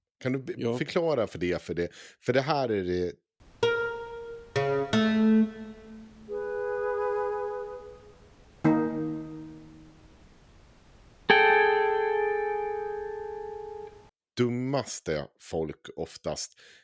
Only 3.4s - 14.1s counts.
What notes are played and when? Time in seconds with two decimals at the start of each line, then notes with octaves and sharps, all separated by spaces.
3.63 A#4
4.56 C#3
4.93 A3
6.28 G#4 B4
8.64 D#3 A#3 D#4
11.30 G#4 A4 G5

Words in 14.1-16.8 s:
dummaste folk oftast.